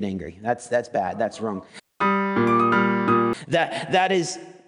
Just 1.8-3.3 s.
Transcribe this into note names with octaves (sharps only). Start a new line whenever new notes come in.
G3 D#6
A#2
D6
D#6
G3 F6
A#2 D#6